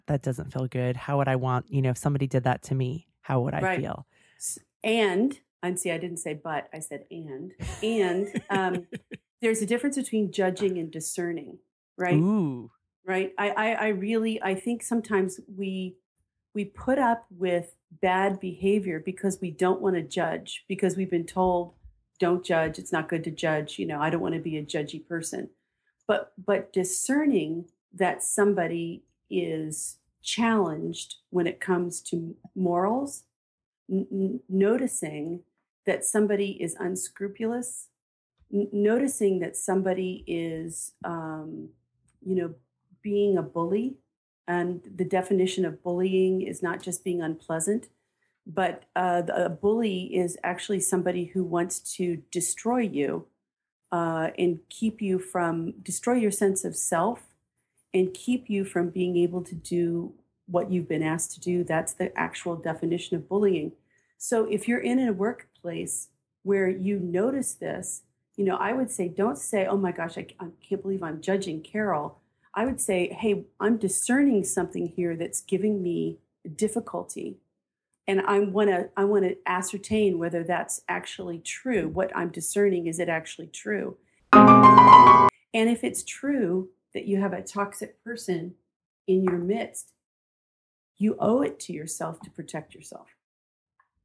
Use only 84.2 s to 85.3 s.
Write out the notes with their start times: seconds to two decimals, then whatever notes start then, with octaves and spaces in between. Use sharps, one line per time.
84.33 B2 G#3 C4 D#6
84.47 D6
84.63 C6
84.77 B5
84.87 C6
84.92 B5
85.07 C#6